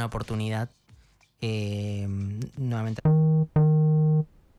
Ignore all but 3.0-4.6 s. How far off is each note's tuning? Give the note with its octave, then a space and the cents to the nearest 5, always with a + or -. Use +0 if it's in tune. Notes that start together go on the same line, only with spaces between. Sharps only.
D#3 +20
D#3 -10